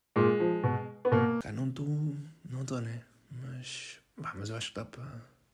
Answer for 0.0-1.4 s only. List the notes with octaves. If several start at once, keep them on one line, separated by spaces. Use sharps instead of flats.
A#2 G#3
F3
B2
B3
B2 A#3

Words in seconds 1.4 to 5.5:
calhar não estou, não estou, né? Mas, pá, mas eu acho que dá para...